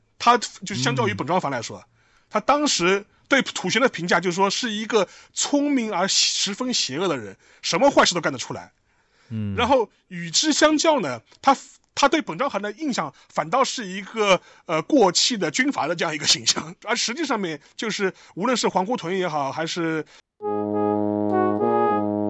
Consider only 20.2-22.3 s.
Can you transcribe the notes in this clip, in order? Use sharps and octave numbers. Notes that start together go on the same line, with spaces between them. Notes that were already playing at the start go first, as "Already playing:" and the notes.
G#2 G#4
G#4
F#4
A#2 G#4
G#2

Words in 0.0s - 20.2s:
他就相较于本庄繁来说，他当时。对土玄的评价就是说是一个聪明而十分邪恶的人，什么坏事都干得出来。嗯，然后与之相较呢，他他对本庄繁的印象反倒是一个呃过气的军阀的这样一个形象， 而实际上面就是无论是黄姑屯也好，还是